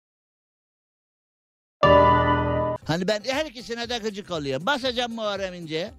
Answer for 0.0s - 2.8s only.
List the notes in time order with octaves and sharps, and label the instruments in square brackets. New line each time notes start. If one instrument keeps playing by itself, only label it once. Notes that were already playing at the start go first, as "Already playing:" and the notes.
[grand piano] E1 G4 F7 [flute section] D4 B5 [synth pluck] D5 [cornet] D#5